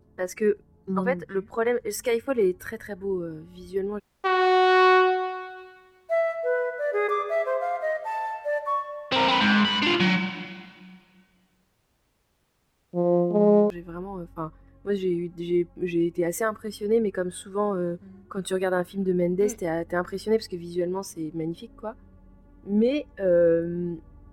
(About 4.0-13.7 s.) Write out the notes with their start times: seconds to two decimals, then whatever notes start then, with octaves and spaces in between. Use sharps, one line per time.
4.25 F#4
6.10 E5
6.44 B4
6.79 D5
6.93 G#4
7.10 D6
7.29 E5
7.46 C5
7.61 F5
7.82 D#5
8.05 A5
8.45 D5
8.66 C#6
9.13 C4 A#4
9.29 C4 B4
9.41 G#2
9.65 G2 B5
9.82 D4 F4
10.00 F#3
12.94 F3
13.31 G#3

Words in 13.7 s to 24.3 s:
J'ai vraiment, euh, enfin, moi j'ai eu, j'ai, j'ai été assez impressionnée, mais comme souvent euh, quand tu regardes un film de Mendes, Mm. t'es, t'es impressionné parce que visuellement c'est magnifique, quoi. Mais euh,